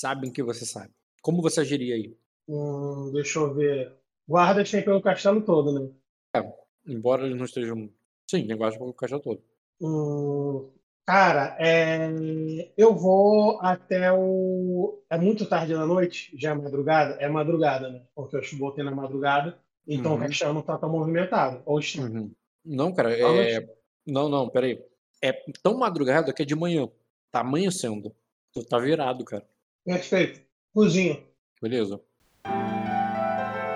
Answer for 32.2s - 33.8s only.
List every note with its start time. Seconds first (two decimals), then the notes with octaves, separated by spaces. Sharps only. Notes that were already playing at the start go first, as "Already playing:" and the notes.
32.45 A2 G3 G5
32.68 G5
32.86 F#5
32.91 G5
33.15 E5
33.38 C5
33.54 A4